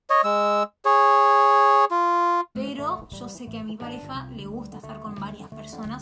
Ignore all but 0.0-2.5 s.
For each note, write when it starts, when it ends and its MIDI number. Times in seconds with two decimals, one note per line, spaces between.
0.10 0.21 73
0.10 0.21 75
0.24 0.63 56
0.24 0.63 88
0.85 1.85 68
0.85 1.85 73
1.91 2.41 65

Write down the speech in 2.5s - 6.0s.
Pero yo sé que a mi pareja le gusta estar con varias personas.